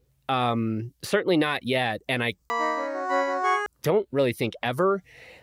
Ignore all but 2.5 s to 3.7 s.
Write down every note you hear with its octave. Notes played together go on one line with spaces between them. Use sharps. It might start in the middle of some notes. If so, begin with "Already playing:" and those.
Already playing: A#3 B5
D#4
C#4
F#4
C#4 B5
F#4
G#4 C#6